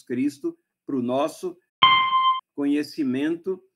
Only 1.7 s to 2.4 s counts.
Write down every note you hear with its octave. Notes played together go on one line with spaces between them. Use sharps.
C6